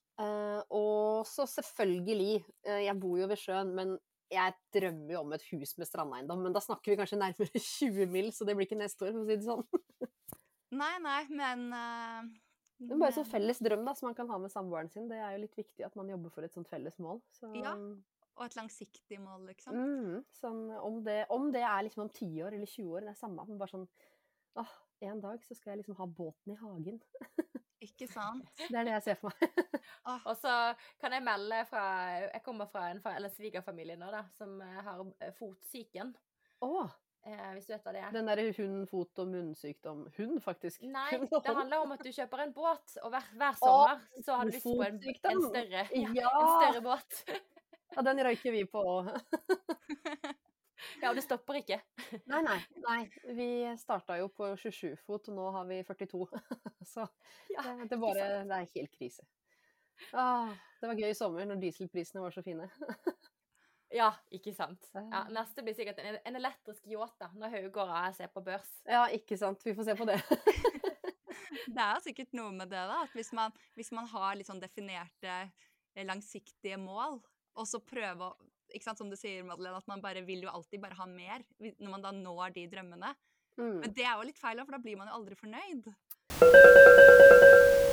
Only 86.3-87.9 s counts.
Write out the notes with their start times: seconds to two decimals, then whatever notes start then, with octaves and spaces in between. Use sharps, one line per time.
86.42 B4
86.54 C#5
86.64 B4
86.76 C#5
86.86 B4
86.98 C#5
87.08 B4
87.20 C#5
87.31 B4
87.42 C#5
87.53 B4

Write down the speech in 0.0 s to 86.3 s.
Eh, og så selvfølgelig, eh, jeg bor jo ved sjøen, men jeg drømmer jo om et hus med strandeiendom, men da snakker vi kanskje nærmere 20 mil, så det blir ikke neste år, for å si det sånn. Nei, nei, men eh, Det er bare sånn felles drøm da, som man kan ha med samboeren sin. Det er jo litt viktig at man jobber for et sånt felles mål. Så, Ja. Og et langsiktig mål, liksom. Mm, sånn, om, det, om det er liksom om 10 år eller 20 år, det er samme. Men bare sånn åh, en dag så skal jeg liksom ha båten i hagen. Ikke sant? Det er det jeg ser for meg. Og så kan jeg melde fra Jeg kommer fra en fa- svigerfamilie nå, da, som har fotsyken. Åh, Eh, hvis du vet hva det er. den derre hund, fot og munnsykdom. Hund, faktisk. Nei, det handler om at du kjøper en båt, og hver, hver sommer så har du lyst på en, en større, ja, Ja! en større båt. Ja, den røyker vi på òg. Ja, det stopper ikke. Nei, nei. nei. Vi starta jo på 27 fot, og nå har vi 42. Så Ja, det, det, bare, det er helt krise. Ah, det var gøy i sommer når dieselprisene var så fine. Ja, ikke sant. Ja, neste blir sikkert en, en elektrisk yacht når Haugård jeg ser på børs. Ja, ikke sant. Vi får se på det. Det er sikkert noe med det, da. At hvis man, hvis man har litt sånn definerte, eh, langsiktige mål, og så prøve å ikke sant, Som du sier, Madeleine, at man bare vil jo alltid bare ha mer når man da når de drømmene. Mm. Men det er jo litt feil, for da blir man jo aldri fornøyd.